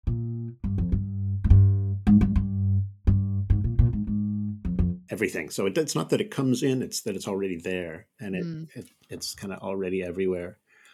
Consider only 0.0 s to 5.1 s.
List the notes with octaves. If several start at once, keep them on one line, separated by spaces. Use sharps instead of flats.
A#2
G2
F2
G2
G#2
G2
G#2
G2
G2
G2
G#2
A#2
A#2
G#2
G#2
F2
F2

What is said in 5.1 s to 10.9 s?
everything. So it, it's not that it comes in; it's that it's already there, and it, mm. it it's kind of already everywhere.